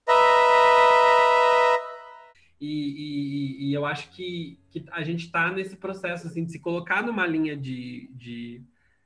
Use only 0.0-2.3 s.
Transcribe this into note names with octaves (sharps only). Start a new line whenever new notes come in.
B4 D#5 E5 A#5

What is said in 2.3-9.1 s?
E, e, e, eu acho que, que a gente está nesse processo assim, de se colocar numa linha de, de